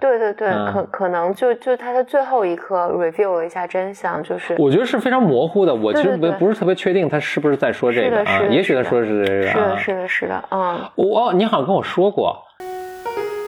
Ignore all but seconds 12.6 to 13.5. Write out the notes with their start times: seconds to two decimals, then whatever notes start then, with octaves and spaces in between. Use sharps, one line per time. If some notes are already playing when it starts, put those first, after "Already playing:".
Already playing: F#4
13.05 A#4
13.17 G#4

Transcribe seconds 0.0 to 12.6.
对对对，嗯可可能就就他在最后一刻 review 了一下真相，就是我觉得是非常模糊的。我其实不不是特别确定他是不是在说这个啊也许他说的是这个是的，啊。是的，是的，嗯，我哦，你好像跟我说过，